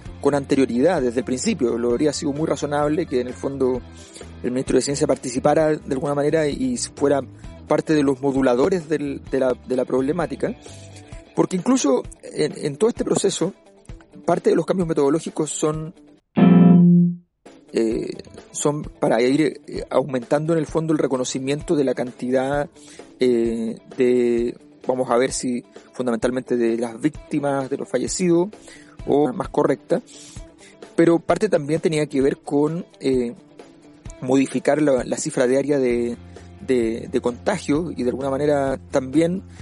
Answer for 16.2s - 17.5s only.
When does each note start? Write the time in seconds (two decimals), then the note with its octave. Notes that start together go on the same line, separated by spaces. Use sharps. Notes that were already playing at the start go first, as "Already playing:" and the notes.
16.37 A#2 F3 G3 C4 F4 A4